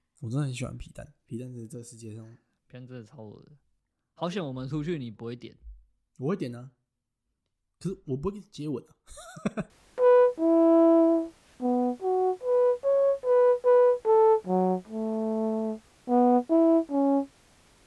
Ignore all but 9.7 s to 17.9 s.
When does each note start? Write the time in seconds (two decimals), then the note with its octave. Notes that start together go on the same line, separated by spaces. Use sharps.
9.99 B4
10.40 E4
11.62 B3
12.02 F#4
12.43 B4
12.84 C#5
13.25 B4
13.65 B4
14.06 A4
14.47 F#3
14.87 A3
16.09 B3
16.50 E4
16.91 C#4